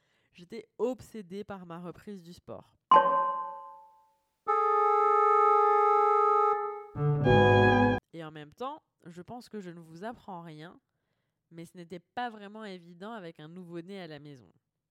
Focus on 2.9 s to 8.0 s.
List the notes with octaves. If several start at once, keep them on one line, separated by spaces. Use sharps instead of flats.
C#5 A5 C6
G#4 A4
D3
G#1 B2 B3 G#5